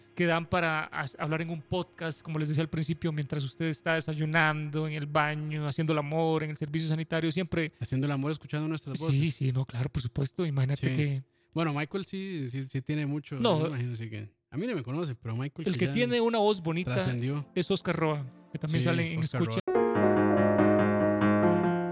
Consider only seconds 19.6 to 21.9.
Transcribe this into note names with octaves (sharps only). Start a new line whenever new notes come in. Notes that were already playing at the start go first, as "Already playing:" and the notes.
F#4
A#3 F4 G#4
G#2
D#4 F#4
G#2
D4 F4
G#2
G#2 D#4 F#4
G#2
G#2
G#2
F3
F3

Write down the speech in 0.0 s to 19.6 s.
que dan para hablar en un podcast, como les decía al principio, mientras usted está desayunando, en el baño, haciendo el amor, en el servicio sanitario, siempre... Haciendo el amor, escuchando nuestras voces. Sí, sí, no, claro, por supuesto. Imagínate Sí. que Bueno, Michael sí, sí, sí tiene mucho. No. imagino, sí que. A mí no me conoce, pero Michael. el que ya tiene una voz bonita es Oscar Roa, que también Sí, sale en Oscar Escucha.